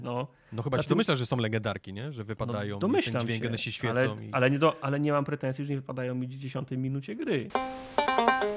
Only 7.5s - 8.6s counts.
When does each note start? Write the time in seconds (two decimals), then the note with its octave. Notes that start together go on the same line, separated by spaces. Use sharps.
7.55 C4
7.98 D4
8.08 C4
8.18 A#3
8.28 C4
8.41 G#3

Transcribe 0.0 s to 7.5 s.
No, No chyba się Znaczy- domyślasz, że są legendarki, nie? Że wypadają, no domyślam dźwięk, się, one się świecą. ale, i... ale, nie do, ale nie mam pretensji, że nie wypadają mi w 10 minucie gry,